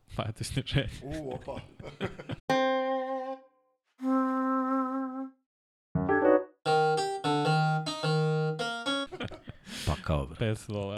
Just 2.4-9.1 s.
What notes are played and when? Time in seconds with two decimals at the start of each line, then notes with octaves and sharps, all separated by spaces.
2.50 C4
4.00 C4
5.95 F#2
6.08 D4 G4 A4 G#6
6.22 D4 D#4 F#4 B4 C#5
6.66 D#3
6.97 G4
7.24 D3
7.45 D#3
7.87 D#4
8.03 D#3
8.59 A#3
8.86 C#4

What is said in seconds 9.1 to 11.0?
Pa kao, bre. 500 dolara.